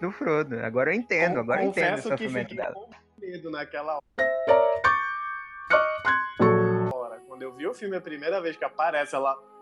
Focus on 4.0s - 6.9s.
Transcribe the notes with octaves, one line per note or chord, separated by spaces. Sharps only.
C5 E5 A#6
A#4 C#5 D5 E5 A#5
C#6 D6 G6 A6 C#7
D#5 C#6 D6 F6 F#6 C#7
C6 F#6 G#6
A#1 F#3 A4 C#6